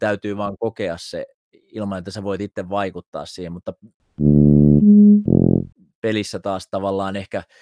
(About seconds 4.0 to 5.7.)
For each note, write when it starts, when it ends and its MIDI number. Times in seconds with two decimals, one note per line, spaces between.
4.20 4.76 38
4.81 5.15 56
5.26 5.56 29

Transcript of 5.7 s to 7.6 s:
pelissä taas tavallaan ehkä